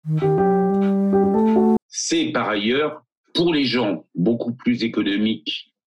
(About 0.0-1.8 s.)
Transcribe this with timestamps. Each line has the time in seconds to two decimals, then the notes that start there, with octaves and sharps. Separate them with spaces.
0.05 D#3
0.22 D#3 G4
0.37 F#3 G4
0.70 G3
1.13 G4
1.24 G4
1.34 A3 A4
1.56 F#4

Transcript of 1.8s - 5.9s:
C'est par ailleurs, pour les gens, beaucoup plus économique